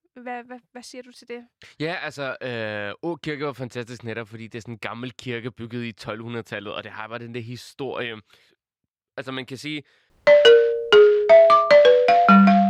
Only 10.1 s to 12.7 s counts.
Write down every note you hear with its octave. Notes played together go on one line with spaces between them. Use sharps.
D5
A#4
G#4
E5
D6
D5
B4
F5
G3
F5